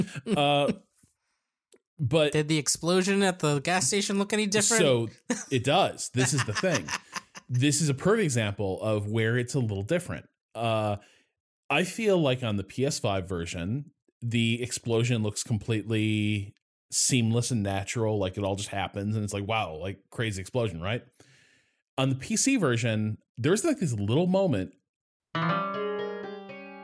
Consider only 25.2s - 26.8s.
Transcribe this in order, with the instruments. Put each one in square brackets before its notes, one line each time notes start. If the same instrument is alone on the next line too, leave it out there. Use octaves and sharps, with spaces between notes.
[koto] E3
F3
[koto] G3 [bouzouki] C#4
[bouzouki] G#3
A#4
G4
C#4